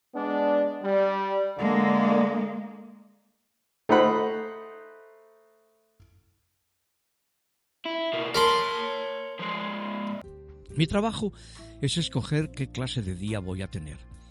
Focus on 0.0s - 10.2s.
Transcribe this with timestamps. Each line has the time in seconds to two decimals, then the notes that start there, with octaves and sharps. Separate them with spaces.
0.14 G#3 B3 D4
0.83 G3
1.58 D3 G#3 A#3
3.89 A3 D#4 C5 F#5 B5
7.85 E4
8.13 B2 A#3
8.35 A#4 C#5 A5 B5 C6
9.39 F3 G#3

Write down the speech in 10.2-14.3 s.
Mi trabajo es escoger qué clase de día voy a tener.